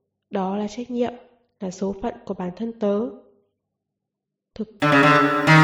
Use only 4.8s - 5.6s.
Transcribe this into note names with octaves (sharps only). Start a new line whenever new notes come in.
D3
C#3
D3
D#3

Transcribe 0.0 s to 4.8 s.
Đó là trách nhiệm là số phận của bản thân tớ. Thực